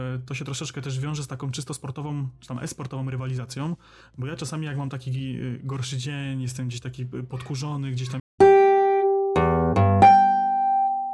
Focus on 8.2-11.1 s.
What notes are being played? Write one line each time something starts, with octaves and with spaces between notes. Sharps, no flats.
G4
E2
G2
G5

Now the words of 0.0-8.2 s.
e, to się troszeczkę też wiąże z taką czysto sportową, czy tam e-sportową rywalizacją, bo ja czasami jak mam taki e, gorszy dzień, jestem gdzieś taki podkurzony, gdzieś tam